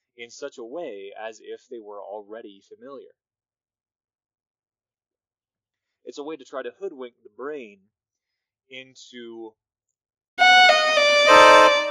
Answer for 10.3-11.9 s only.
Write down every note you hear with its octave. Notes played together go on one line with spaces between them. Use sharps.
F#5
D#5
D5
D#4 A4 C5 D#5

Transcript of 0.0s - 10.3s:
in such a way as if they were already familiar. It's a way to try to hoodwink the brain into